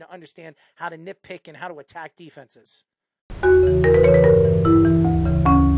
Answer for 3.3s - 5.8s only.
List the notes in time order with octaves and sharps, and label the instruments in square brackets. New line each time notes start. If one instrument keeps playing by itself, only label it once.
[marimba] E2 F#4
C#3 E3
E2 A#4
B4
E3 C#5
C#3
B4
G2 A#4
E3
G2 E4
E3
D2
C#3 E3
D2 C#4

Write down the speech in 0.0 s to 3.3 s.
to understand how to nitpick and how to attack defenses?